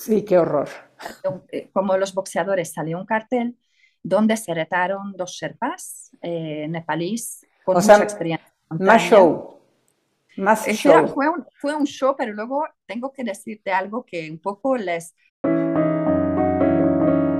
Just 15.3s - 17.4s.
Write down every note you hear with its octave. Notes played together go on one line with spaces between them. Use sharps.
E3 C#4 E4
E3 D#4
F#2 D#4
F#2 D#4 F#4
C#4 E4
E3
C#4
D#4
E3 D#4
C#4